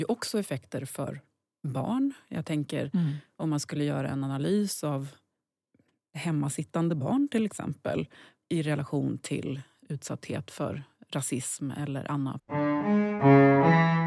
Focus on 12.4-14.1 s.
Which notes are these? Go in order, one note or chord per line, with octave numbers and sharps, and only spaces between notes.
D3
G#3
C#3
E3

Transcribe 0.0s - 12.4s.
också effekter för barn. Jag tänker mm. om man skulle göra en analys av hemmasittande barn till exempel i relation till utsatthet för rasism eller annan